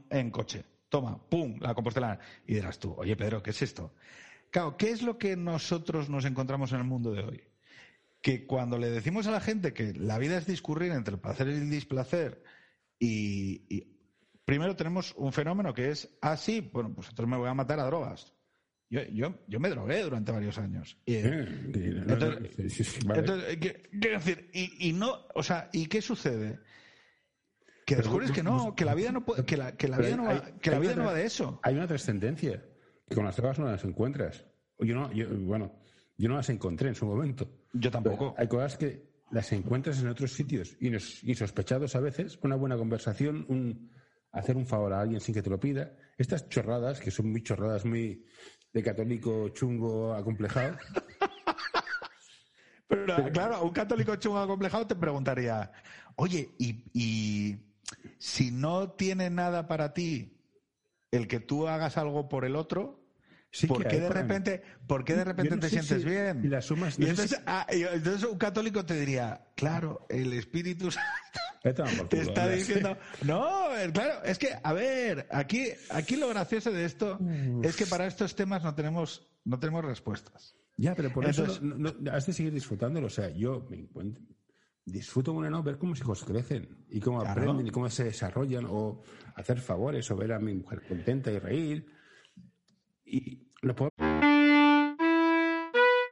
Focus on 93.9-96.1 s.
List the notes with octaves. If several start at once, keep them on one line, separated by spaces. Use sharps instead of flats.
D#2
D4
E4
B4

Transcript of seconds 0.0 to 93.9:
en coche, toma, pum, la compostelana. Y dirás tú, oye, Pedro, ¿qué es esto? Claro, ¿qué es lo que nosotros nos encontramos en el mundo de hoy? Que cuando le decimos a la gente que la vida es discurrir entre el placer y el displacer, y, y primero tenemos un fenómeno que es, ah, sí, bueno, pues entonces me voy a matar a drogas. Yo, yo, yo me drogué durante varios años. Y, entonces, entonces, eh, ¿qué- quiero decir, y, y no, o sea, ¿y qué sucede? Que Pero descubres que no, que la vida no puede, que la, que la vida no hay- va, que la vida no va de eso. Hay una trascendencia que con las drogas no las encuentras. Yo no, yo, bueno, yo no las encontré en su momento. Yo tampoco. Pero hay cosas que las encuentras en otros sitios inos- insospechados a veces. Una buena conversación, un, hacer un favor a alguien sin que te lo pida. Estas chorradas, que son muy chorradas, muy de católico chungo acomplejado. Pero claro, un católico chungo acomplejado te preguntaría, oye, y, y si no tiene nada para ti el que tú hagas algo por el otro, Sí ¿por qué de repente, ¿por qué de repente no te sientes si- bien? y las sumas- no sé entonces, si- ah, y entonces un católico te diría, claro, el Espíritu Santo te está diciendo, no, claro, es que, a ver, aquí, aquí lo gracioso de esto es que para estos temas no tenemos, no tenemos respuestas. Ya, pero por Entonces- eso no- has de seguir disfrutándolo. O sea, yo me encuentro, disfruto no ver cómo mis hijos crecen y cómo Claro. aprenden y cómo se desarrollan o hacer favores o ver a mi mujer contenta y reír. Y lo puedo